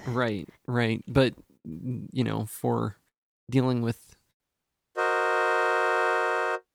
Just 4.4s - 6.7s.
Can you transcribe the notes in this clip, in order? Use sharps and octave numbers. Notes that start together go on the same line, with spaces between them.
F#4 A#4 C5 D#5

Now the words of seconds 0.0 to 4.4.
right, right, but you know, for dealing with